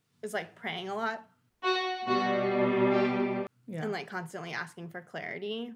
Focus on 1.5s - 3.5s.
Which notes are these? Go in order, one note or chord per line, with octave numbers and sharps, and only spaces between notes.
F#4
B2 G3 F#4
G4